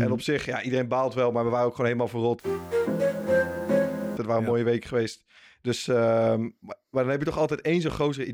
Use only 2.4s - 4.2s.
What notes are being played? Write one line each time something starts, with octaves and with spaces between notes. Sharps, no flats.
F2 G4
A#4
E3 G#3 C4
C#5
F2 C5
E3 G#3 C4 C#5